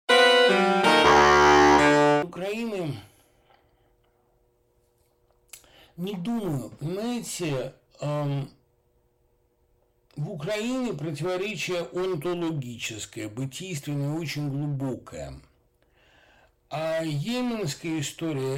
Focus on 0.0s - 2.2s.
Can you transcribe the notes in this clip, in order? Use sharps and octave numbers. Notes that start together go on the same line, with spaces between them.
B3 C4 F4 B4 F#5
F#3 G3
A#2 D#3 A4 A#4
D2
D3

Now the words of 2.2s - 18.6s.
Украины? Не думаю. Понимаете, эм, в Украине противоречие онтологическое, бытийственное, очень глубокое– а йеменская история–